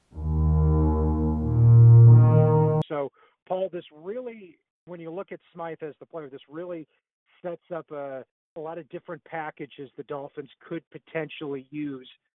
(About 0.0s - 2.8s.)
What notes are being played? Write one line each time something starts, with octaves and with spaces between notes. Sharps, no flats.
D#2
A#2
D#3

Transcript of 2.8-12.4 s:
So, Paul, this really, when you look at Smythe as the player, this really sets up a, a lot of different packages the Dolphins could potentially use